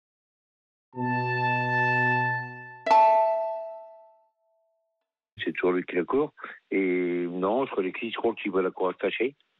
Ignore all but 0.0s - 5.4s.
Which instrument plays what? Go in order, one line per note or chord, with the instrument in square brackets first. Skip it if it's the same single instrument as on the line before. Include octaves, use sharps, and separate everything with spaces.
[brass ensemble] B2 A5
[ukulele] E5 A5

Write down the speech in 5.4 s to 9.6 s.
C'est toujours lui qui la court. Et non, je crois qu'Alexis, je crois qu'il va la courir cachée,